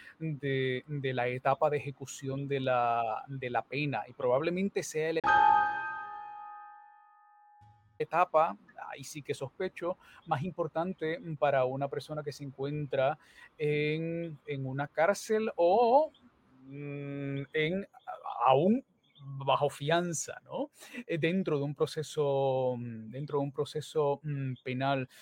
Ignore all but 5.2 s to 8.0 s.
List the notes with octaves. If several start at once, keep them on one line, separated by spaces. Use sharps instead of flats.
G#5 A5 D#6 G6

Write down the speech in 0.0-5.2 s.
de, de la etapa de ejecución de la, de la pena, y probablemente sea la